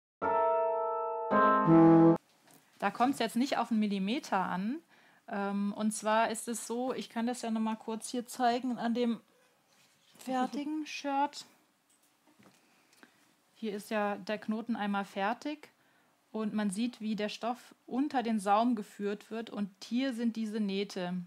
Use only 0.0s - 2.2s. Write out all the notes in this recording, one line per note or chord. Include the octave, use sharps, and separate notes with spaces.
A4 A#4 E5
G#3 C4 A4
E3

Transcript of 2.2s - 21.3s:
Da kommt es jetzt nicht auf einen Millimeter an. Ähm, und zwar ist es so, ich kann das ja nochmal kurz hier zeigen an dem fertigen Shirt. Hier ist ja der Knoten einmal fertig und man sieht, wie der Stoff unter den Saum geführt wird und hier sind diese Nähte.